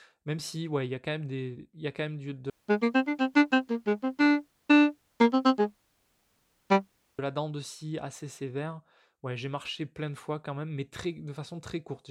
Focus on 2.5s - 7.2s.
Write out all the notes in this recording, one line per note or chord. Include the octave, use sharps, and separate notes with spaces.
G#3
A#3
C4
D4
C4
D4
C4
A#3
G#3
C4
D4
D4
A#3
C4
C4
G#3
G3